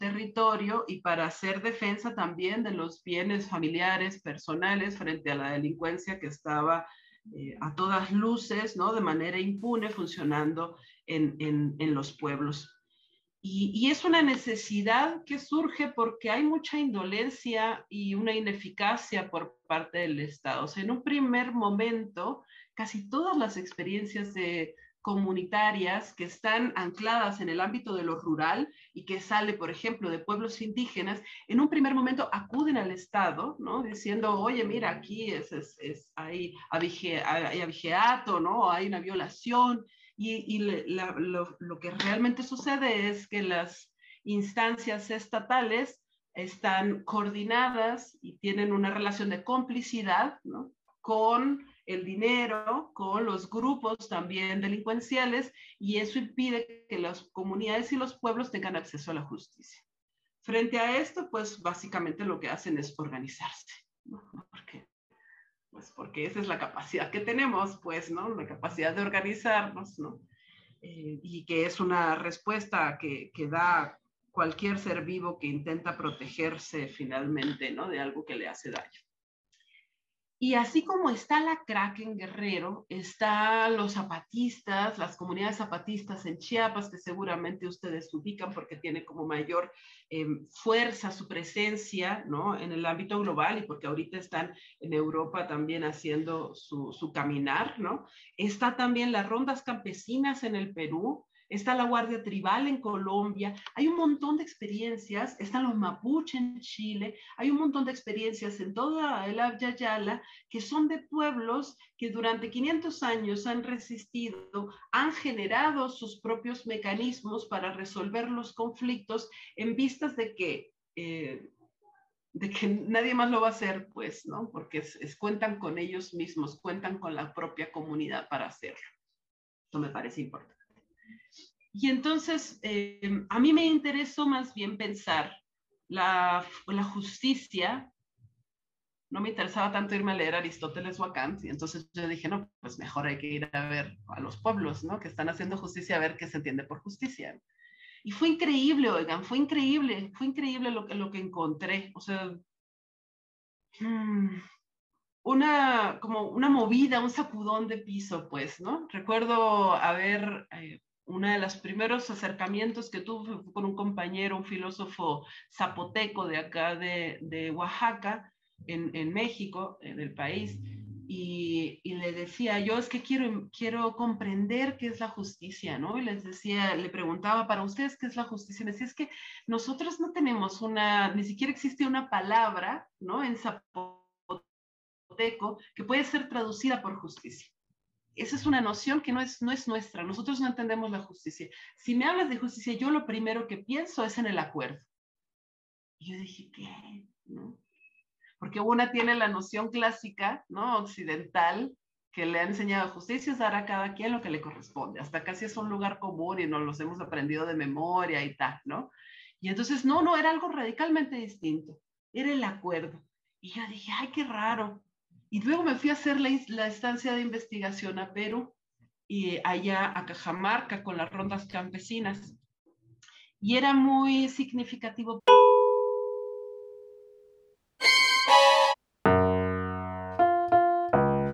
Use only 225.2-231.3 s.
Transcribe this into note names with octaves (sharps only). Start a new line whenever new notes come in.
G#4 B4 A5 B5 D#7
C6 G6 C7 C#7
C#5 D#5 G#5 A5 B5
F#2
F4
F4
C#2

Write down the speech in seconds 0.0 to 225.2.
territorio y para hacer defensa también de los bienes familiares, personales, frente a la delincuencia que estaba eh, a todas luces, ¿no? De manera impune, funcionando en, en, en los pueblos. Y, y, es una necesidad que surge porque hay mucha indolencia y una ineficacia por parte del Estado. O sea, en un primer momento, casi todas las experiencias de comunitarias que están ancladas en el ámbito de lo rural y que sale, por ejemplo, de pueblos indígenas, en un primer momento acuden al Estado, ¿no? Diciendo, oye, mira, aquí es, es, hay, abigeato, ¿no? Hay una violación. Y, lo, lo que realmente sucede es que las instancias estatales están coordinadas y tienen una relación de complicidad ¿no? con el dinero, con los grupos también delincuenciales, y eso impide que las comunidades y los pueblos tengan acceso a la justicia. Frente a esto, pues básicamente lo que hacen es organizarse, ¿no? Porque, pues porque esa es la capacidad que tenemos, pues, ¿no? La capacidad de organizarnos, ¿no? Eh, y que es una respuesta que, que da cualquier ser vivo que intenta protegerse finalmente, ¿no? De algo que le hace daño. Y así como está la Kraken Guerrero, están los zapatistas, las comunidades zapatistas en Chiapas, que seguramente ustedes ubican porque tiene como mayor em, fuerza su presencia ¿no? en el ámbito global y porque ahorita están en Europa también haciendo su, su caminar. ¿no? Está también las rondas campesinas en el Perú, está la Guardia Tribal en Colombia, hay un montón de experiencias, están los Mapuche en Chile, hay un montón de experiencias en toda el Yala que son de pueblos que durante 500 años han resistido, han generado sus propios mecanismos para resolver los conflictos en vistas de que... Eh, de que nadie más lo va a hacer, pues, ¿no? Porque cuentan con ellos mismos, cuentan con la propia comunidad para hacerlo. Eso me parece importante. Y entonces, eh, a mí me interesó más bien pensar la, justicia. No me interesaba tanto irme a leer Aristóteles o a Kant, y entonces yo dije, no, pues mejor hay que ir a ver a los pueblos, ¿no? Que están haciendo justicia, a ver qué se entiende por justicia. Y fue increíble, oigan, fue increíble, fue increíble lo que, lo que encontré. O sea, hmm, una, como una movida, un sacudón de piso, pues, ¿no? Recuerdo haber eh, uno de los primeros acercamientos que tuve fue con un compañero, un filósofo zapoteco de acá de, Oaxaca, en, México, en el país, y, le decía, yo es que quiero, quiero comprender qué es la justicia, ¿no? Y les decía, le preguntaba, para ustedes, ¿qué es la justicia? Me decía, es que nosotros no tenemos una, ni siquiera existe una palabra, ¿no? En zapoteco que puede ser traducida por justicia esa es una noción que no es, no es nuestra. Nosotros no entendemos la justicia. Si me hablas de justicia, yo lo primero que pienso es en el acuerdo. Y yo dije, ¿qué? ¿No? Porque una tiene la noción clásica, ¿no? Occidental, que le han enseñado justicia es dar a cada quien lo que le corresponde. Hasta casi es un lugar común y nos los hemos aprendido de memoria y tal, ¿no? Y entonces, no, no, era algo radicalmente distinto. Era el acuerdo. Y yo dije, ay, qué raro. Y luego me fui a hacer la, estancia de investigación a Perú y allá a Cajamarca con las rondas campesinas. Y era muy significativo